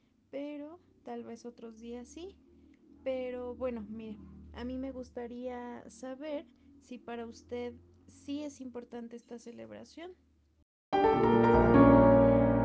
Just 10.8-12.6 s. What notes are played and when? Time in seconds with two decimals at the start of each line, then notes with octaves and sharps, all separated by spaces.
10.93 D4 G4 G5
11.04 A4 A5
11.13 A#2
11.23 A#4 A#5
11.33 G3
11.43 A#4 A#5
11.54 A#1
11.64 A#3 A#4
11.74 C#4 D4 C#5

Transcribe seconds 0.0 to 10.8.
pero tal vez otros días sí. Pero bueno, mire, a mí me gustaría saber si para usted sí es importante esta celebración.